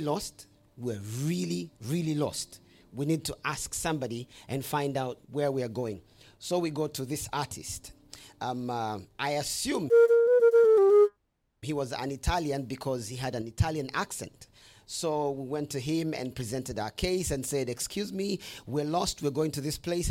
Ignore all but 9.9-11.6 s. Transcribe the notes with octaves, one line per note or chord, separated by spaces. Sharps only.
A#4
A#4
B4
A#4
A#4
A4
G4
G#4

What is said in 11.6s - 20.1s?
he was an Italian because he had an Italian accent. So we went to him and presented our case and said, Excuse me, we're lost. We're going to this place